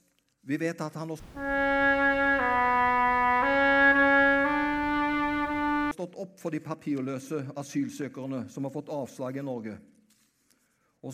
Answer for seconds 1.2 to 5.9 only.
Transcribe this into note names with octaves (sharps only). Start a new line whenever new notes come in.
C#4
B3
C#4
C#4
D4
D4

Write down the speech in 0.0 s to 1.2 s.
vi vet at han har